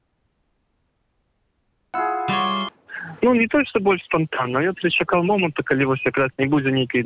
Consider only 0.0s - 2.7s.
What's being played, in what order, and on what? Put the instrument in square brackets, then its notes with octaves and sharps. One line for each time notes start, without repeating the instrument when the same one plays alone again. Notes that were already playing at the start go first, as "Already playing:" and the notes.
[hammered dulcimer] E4 F4 G#4 [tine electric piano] F#5 E6
[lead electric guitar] G3 C#5 [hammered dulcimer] D5 [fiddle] C6